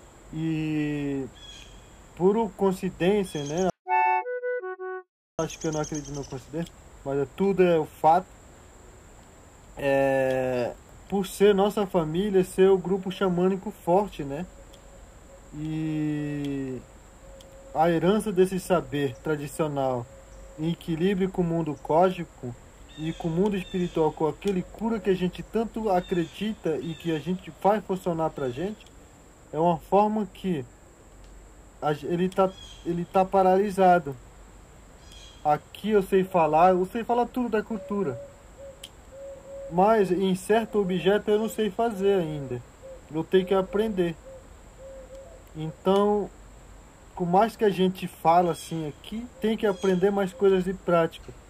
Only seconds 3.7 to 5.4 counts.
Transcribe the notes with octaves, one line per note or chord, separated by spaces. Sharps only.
F#4 F#5 A5
F#4
B4
B4
F#4
F#4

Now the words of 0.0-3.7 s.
E por coincidência, né?